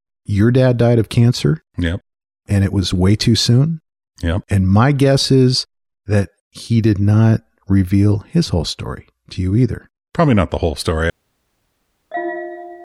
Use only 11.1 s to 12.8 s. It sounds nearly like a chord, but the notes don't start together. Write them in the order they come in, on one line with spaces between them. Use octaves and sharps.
D#5 F5 F4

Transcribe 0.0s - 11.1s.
Your dad died of cancer Yep. and it was way too soon. Yep. And my guess is that he did not reveal his whole story to you either. Probably not the whole story.